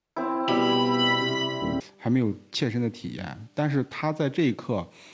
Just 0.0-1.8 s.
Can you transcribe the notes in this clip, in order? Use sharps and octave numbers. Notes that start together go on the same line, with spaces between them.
C4 E4
B2 G3 E4 B5
C3
D#1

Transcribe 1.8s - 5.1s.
还没有切身的体验。但是他在这一刻，